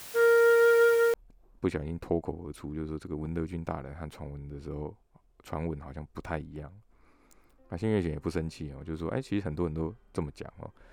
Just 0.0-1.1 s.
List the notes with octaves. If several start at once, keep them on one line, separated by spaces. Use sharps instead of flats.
A#4